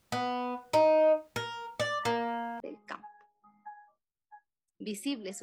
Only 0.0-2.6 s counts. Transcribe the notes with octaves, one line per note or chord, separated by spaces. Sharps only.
B3
D#4
A#4
D5
A#3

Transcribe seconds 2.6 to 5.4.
del campo. Visibles